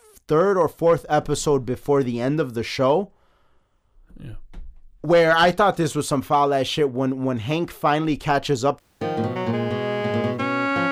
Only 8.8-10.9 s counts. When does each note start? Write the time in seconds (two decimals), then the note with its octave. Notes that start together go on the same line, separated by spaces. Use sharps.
9.01 D#3 F3
9.17 A#2 F3
9.24 B2
9.35 F#3
9.47 A#2
9.53 G#3
9.71 B2
10.04 B2
10.14 A#2
10.24 B2
10.39 B2 C#4
10.76 F3